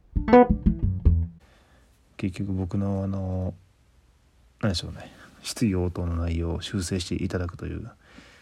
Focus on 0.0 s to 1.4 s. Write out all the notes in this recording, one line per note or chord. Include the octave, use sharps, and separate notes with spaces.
D4
A3
B3
D3
E3
F#2
E2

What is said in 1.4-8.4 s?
結局僕のあの何でしょうね質疑応答の内容を修正していただくという